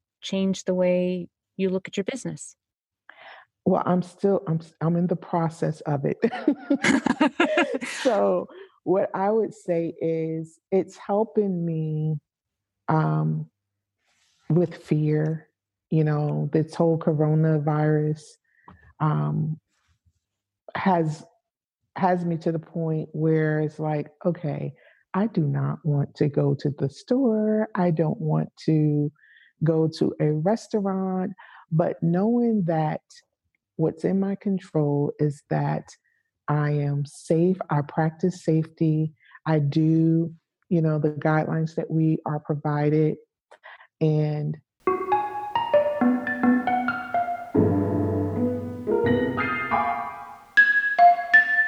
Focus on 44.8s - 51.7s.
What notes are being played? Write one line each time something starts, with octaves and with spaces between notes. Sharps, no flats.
F#4
G#5
A#5
D5
B3
A6
B3
F#5
F6
F5
G2 A#2 E3 F3 G#3 A3
B3
G#3 F4 A#4
C2 B3 A#6 F#7
D#6 F6 G6 A6 C7 D#7
F5 G5 G#5 B5 C#6 D6
G#6
F5
A6